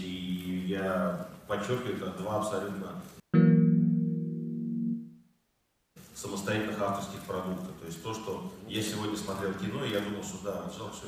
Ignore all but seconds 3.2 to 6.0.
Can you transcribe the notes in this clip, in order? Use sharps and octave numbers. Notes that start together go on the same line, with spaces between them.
E3 F#3 A#3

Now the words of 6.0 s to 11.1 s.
самостоятельных авторских продукта. То есть то, что я сегодня смотрел кино, и я думал, что да, жалко, что